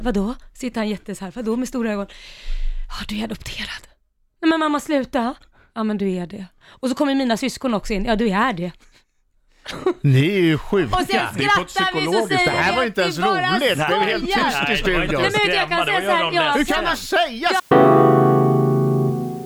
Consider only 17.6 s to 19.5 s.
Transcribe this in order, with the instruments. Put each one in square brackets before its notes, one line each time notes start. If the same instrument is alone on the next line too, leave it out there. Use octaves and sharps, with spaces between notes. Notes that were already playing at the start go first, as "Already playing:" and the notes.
[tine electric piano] C#3 E3 A3 B3 F#4 G4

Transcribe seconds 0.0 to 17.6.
Vadå? Sitter han jättes här. Vadå med stora ögon? Ja, du är adopterad. Nej men mamma sluta. Ja men du är det. Och så kommer mina syskon också in. Ja du är det. Ni är ju sjuka. Och sen Det är på ett skrattar vi så psykologiskt. säger Det här vi var inte vi ens roligt. Det är helt tyst i var studion. Nej, men jag kan säga var så här, jag- Hur kan man säga Jag har